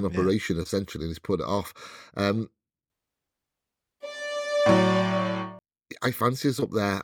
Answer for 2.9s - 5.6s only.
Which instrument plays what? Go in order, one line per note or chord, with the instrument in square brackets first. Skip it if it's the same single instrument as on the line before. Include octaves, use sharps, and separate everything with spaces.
[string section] D5
[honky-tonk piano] A2 F#3